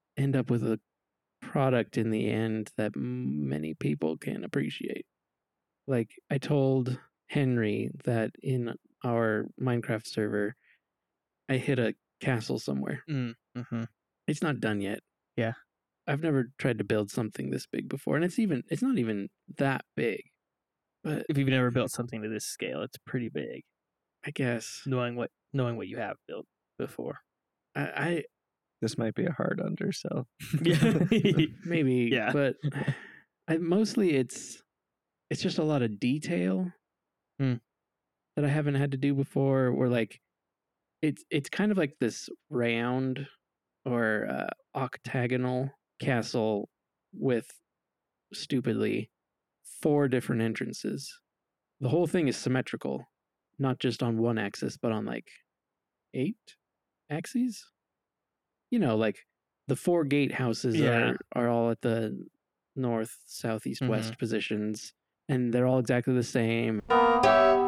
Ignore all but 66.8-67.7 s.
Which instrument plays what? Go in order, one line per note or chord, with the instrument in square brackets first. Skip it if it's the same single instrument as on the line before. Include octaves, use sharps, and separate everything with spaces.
[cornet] A#3 [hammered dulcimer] B3 [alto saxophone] A#4
[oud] G4 [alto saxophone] C#5 [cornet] E5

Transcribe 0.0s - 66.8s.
end up with a product in the end that many people can appreciate. Like I told Henry that in our Minecraft server, I hit a castle somewhere. mm, mhm. It's not done yet. Yeah. I've never tried to build something this big before, and it's even it's not even that big. But If you've never built something to this scale, it's pretty big. I guess Knowing what knowing what you have built before. I, I this might be a hard undersell. yeah, maybe Yeah. but I mostly it's it's just a lot of detail Hmm. that I haven't had to do before. Where like it's it's kind of like this round or uh, octagonal castle with stupidly four different entrances. The whole thing is symmetrical, not just on one axis, but on like eight axes. You know, like the four gatehouses Yeah. are are all at the north, southeast, mm-hmm. west positions, and they're all exactly the same,